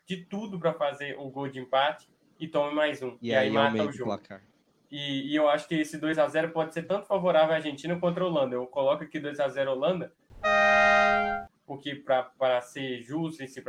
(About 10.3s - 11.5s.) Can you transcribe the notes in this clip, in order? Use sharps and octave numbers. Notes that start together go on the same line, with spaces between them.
G#3 D#5 F5 G5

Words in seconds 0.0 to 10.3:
de tudo para fazer um gol de empate e tome mais um. E, e aí, aí mata o jogo. E, e, eu acho que esse 2 a 0 pode ser tanto favorável à Argentina quanto a Holanda. Eu coloco aqui 2 a 0 Holanda,